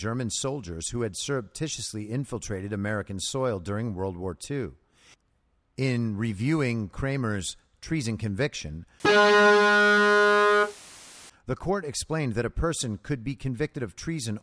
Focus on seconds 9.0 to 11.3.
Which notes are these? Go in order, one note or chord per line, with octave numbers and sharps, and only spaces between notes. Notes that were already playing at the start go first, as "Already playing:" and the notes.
G#4 D#5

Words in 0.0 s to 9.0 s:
German soldiers who had surreptitiously infiltrated American soil during World War II. In reviewing Cramer's treason conviction,